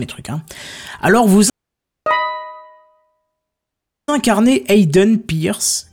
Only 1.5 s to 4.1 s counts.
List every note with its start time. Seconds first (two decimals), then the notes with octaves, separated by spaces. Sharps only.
2.06 D#5 B5